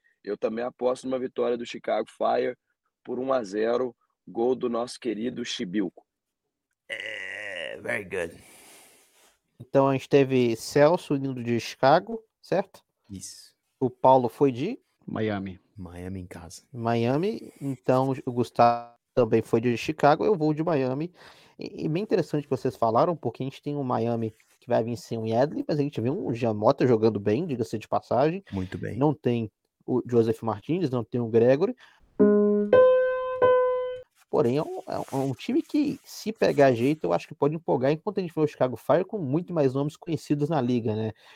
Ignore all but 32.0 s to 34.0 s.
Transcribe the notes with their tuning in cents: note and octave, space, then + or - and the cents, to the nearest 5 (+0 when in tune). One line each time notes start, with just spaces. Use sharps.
G#3 -5
C5 -40
B4 +35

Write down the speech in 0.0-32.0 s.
Eu também aposto numa vitória do Chicago Fire por 1 a 0 gol do nosso querido Chibilco. É, very good. Então a gente teve Celso indo de Chicago, certo? Isso. O Paulo foi de Miami. Miami em casa. Miami. Então o Gustavo também foi de Chicago, eu vou de Miami. E, e bem interessante que vocês falaram, porque a gente tem um Miami que vai vir sem o Yedley, mas a gente viu um Jamota jogando bem, diga-se de passagem. Muito bem. Não tem o Joseph Martins, não tem o Gregory,